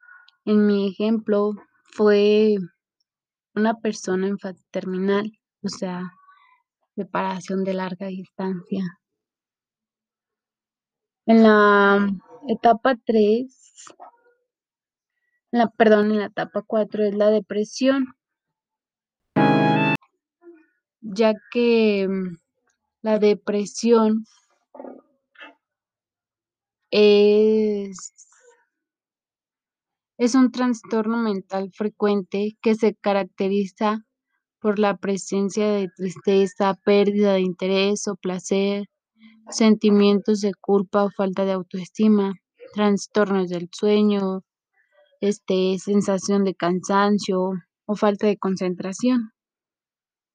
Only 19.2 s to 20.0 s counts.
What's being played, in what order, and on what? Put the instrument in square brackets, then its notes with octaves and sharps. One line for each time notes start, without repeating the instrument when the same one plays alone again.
[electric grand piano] C3 D#3 G#3 C#4 E4 [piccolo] G#5
[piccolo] A5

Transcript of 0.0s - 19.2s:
En mi ejemplo fue una persona en fase terminal, o sea, separación de larga distancia. En la etapa 3, la, perdón, en la etapa 4 es la depresión,